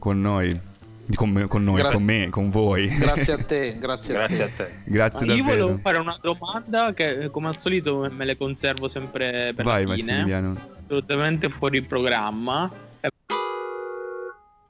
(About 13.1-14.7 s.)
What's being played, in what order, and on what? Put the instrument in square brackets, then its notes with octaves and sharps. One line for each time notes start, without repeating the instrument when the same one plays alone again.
[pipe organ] F#4 A#4 B4 [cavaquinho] G#4 B5 D6